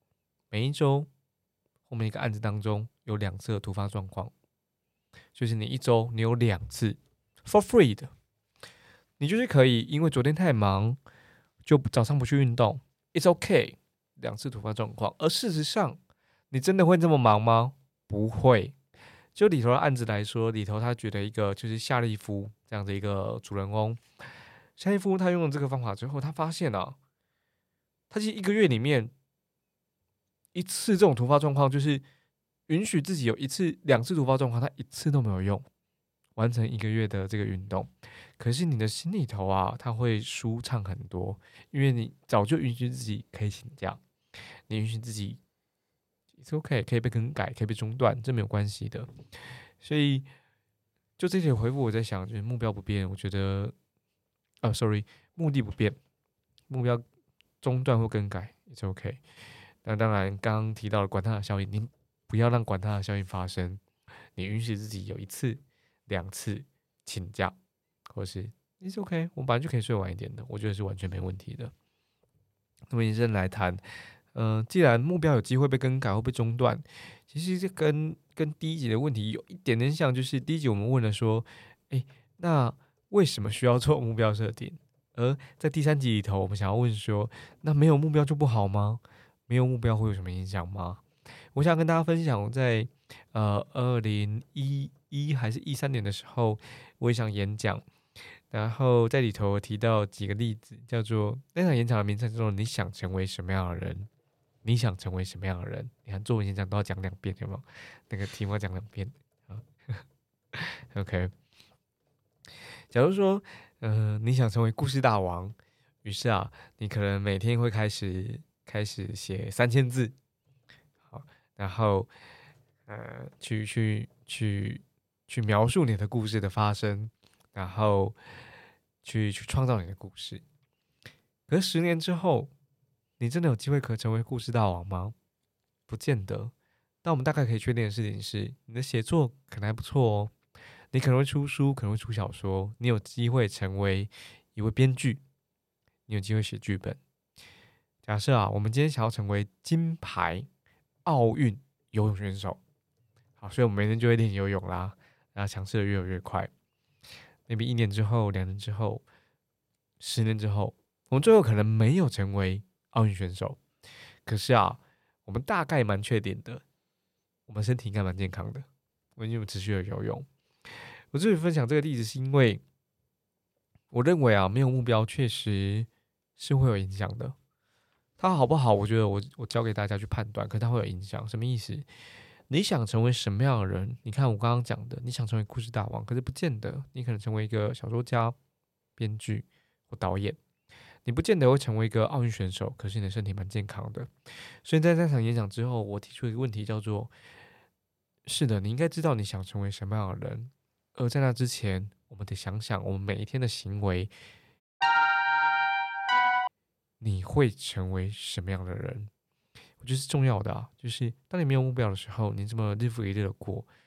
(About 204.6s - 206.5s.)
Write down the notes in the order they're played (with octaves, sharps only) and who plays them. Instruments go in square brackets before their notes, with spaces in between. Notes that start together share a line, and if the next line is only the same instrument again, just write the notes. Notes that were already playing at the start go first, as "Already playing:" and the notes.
[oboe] G5 [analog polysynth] A#5 F6
[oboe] F#5 [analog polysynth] B5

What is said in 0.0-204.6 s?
每一周后面一个案子当中有两次的突发状况。就是你一周你有两次 for free 的，你就是可以因为昨天太忙，就早上不去运动，it's okay。两次突发状况，而事实上，你真的会这么忙吗？不会。就里头的案子来说，里头他觉得一个就是夏利夫这样的一个主人公，夏利夫他用了这个方法之后，他发现啊，他其实一个月里面一次这种突发状况就是。允许自己有一次、两次突发状况，他一次都没有用完成一个月的这个运动，可是你的心里头啊，他会舒畅很多，因为你早就允许自己可以请假，你允许自己，it's OK，可以被更改，可以被中断，这没有关系的。所以就这些回复，我在想，就是目标不变，我觉得，啊，sorry，目的不变，目标 中断或更改，it's OK。那当然，刚刚提到了管他的效应，你。不要让管他的效应发生，你允许自己有一次、两次请假，或是 it's OK，我本来就可以睡晚一点的，我觉得是完全没问题的。那么，医生来谈，呃，既然目标有机会被更改或被中断，其实这跟跟第一集的问题有一点点像，就是第一集我们问了说，诶，那为什么需要做目标设定？而在第三集里头，我们想要问说，那没有目标就不好吗？没有目标会有什么影响吗？我想跟大家分享，在呃二零一一还是一三年的时候，我一场演讲，然后在里头提到几个例子，叫做那场演讲的名称叫做“你想成为什么样的人？你想成为什么样的人？”你看，作文演讲都要讲两遍，有没有？那个题目要讲两遍啊。OK，假如说，呃，你想成为故事大王，于是啊，你可能每天会开始开始写三千字。好然后，呃，去去去去描述你的故事的发生，然后去去创造你的故事。可是十年之后，你真的有机会可成为故事大王吗？不见得。但我们大概可以确定的事情是，你的写作可能还不错哦。你可能会出书，可能会出小说，你有机会成为一位编剧，你有机会写剧本。假设啊，我们今天想要成为金牌。奥运游泳选手，好，所以我们每天就会练游泳啦，然后尝试的越游越快。maybe 一年之后、两年之后、十年之后，我们最后可能没有成为奥运选手，可是啊，我们大概蛮确定的，我们身体应该蛮健康的，为我们持续的游泳。我这里分享这个例子，是因为我认为啊，没有目标确实是会有影响的。它好不好？我觉得我我教给大家去判断，可它会有影响。什么意思？你想成为什么样的人？你看我刚刚讲的，你想成为故事大王，可是不见得。你可能成为一个小说家、编剧或导演，你不见得会成为一个奥运选手。可是你的身体蛮健康的。所以在那场演讲之后，我提出一个问题，叫做：是的，你应该知道你想成为什么样的人。而在那之前，我们得想想，我们每一天的行为，